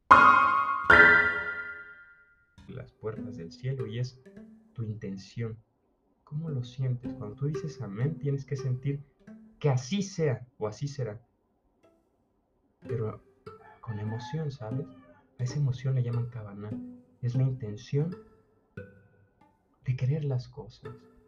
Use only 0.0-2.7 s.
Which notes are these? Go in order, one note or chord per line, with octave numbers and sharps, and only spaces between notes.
C6 C#6 D#6 F6
F6 G6 A6 B6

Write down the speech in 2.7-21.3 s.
las puertas del cielo y es tu intención. ¿Cómo lo sientes? Cuando tú dices amén, tienes que sentir que así sea o así será. Pero con emoción, ¿sabes? A esa emoción le llaman Kavaná. Es la intención de querer las cosas,